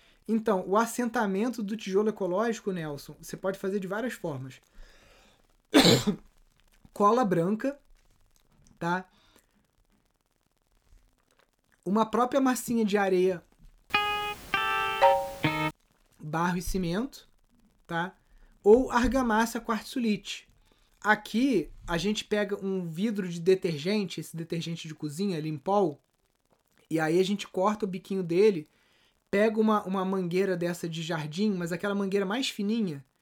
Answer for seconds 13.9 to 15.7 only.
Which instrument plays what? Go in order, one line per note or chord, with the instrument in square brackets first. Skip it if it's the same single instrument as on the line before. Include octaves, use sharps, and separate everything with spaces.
[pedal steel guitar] G#4
G4 A4
[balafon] C#5 G5 A#5
[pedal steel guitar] D#3 D#4 A4